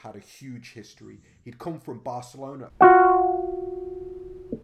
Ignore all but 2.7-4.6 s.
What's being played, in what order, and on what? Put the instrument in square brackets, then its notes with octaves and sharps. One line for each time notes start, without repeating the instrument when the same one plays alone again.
[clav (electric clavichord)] F4 F#4 F#5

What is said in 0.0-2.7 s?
had a huge history. He'd come from Barcelona,